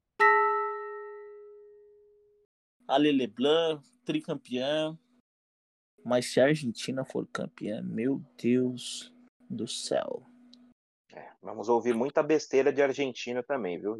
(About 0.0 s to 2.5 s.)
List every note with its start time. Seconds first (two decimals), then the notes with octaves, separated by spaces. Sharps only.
0.20 G#4 A5 E6 A#6 B6